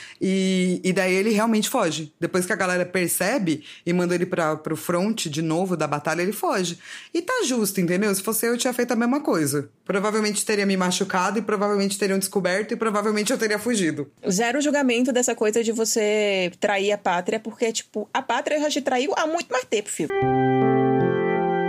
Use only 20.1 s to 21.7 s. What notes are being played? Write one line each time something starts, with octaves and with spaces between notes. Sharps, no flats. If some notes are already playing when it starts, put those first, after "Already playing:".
Already playing: G4
C3
A3
F3